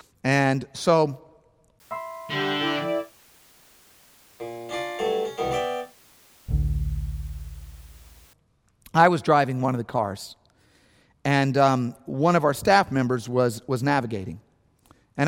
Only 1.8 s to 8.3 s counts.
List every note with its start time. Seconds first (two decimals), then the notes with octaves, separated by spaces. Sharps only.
1.91 E5 B5 C6
2.30 D3 G3 G4
2.60 E4 A4 D5 G5
4.40 A#2
4.69 C#4 D4 F4 D5
4.99 G2 F#3 A3 C#5
5.25 C#4
5.38 C2 F#2 D#3 B3 C#4
5.51 B3 C#5 D5 E5 G5
6.48 A1 D2 D3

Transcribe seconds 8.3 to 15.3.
I was driving one of the cars. And um, one of our staff members was, was navigating. And